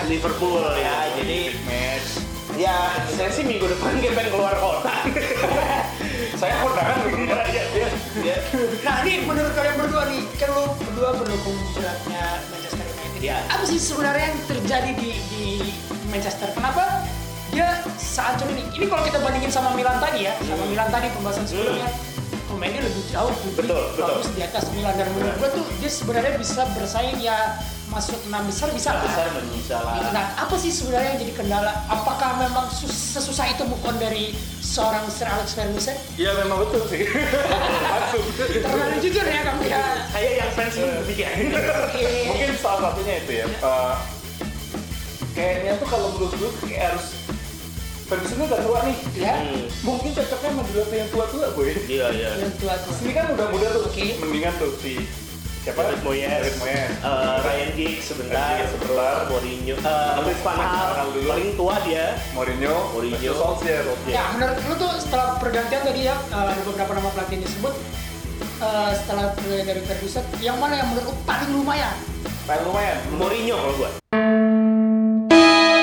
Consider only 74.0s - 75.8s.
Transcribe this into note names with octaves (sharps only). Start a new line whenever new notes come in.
A3
E4 D#5 G#5